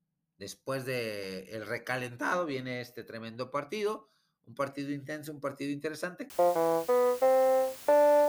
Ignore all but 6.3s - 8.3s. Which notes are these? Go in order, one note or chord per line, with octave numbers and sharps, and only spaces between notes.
F3
E3
B3
C4
D4